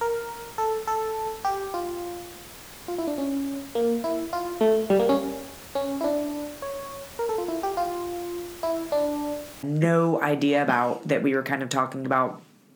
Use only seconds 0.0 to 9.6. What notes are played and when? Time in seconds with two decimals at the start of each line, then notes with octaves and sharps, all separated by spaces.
0.01 A#4
0.58 A4
0.88 A4
1.45 G4
1.74 F4
2.88 F4
2.98 E4
3.07 D4
3.18 C#4
3.75 A#3
4.04 E4
4.33 F4
4.61 A3
4.90 G3
4.99 A#3
5.09 C#4
5.75 C#4
6.01 E4
6.04 D4
6.62 C#5
7.19 A#4
7.29 A4
7.38 F4
7.48 E4
7.63 G4
7.77 F4
8.63 E4
8.92 D4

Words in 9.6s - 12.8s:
no idea about that we were kind of talking about